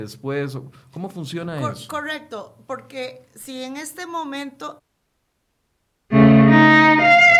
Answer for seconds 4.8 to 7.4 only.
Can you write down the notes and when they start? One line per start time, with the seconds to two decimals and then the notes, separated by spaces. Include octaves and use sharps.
6.11 C#3 A3
6.49 D#4
7.02 F5